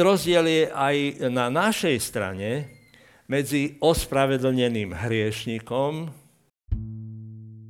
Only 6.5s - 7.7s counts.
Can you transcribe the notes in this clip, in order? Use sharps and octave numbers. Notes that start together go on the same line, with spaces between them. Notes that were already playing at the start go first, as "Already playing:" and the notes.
A2